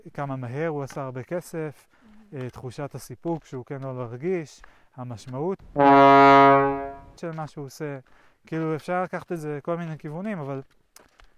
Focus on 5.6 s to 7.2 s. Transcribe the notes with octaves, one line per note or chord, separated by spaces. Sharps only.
C#3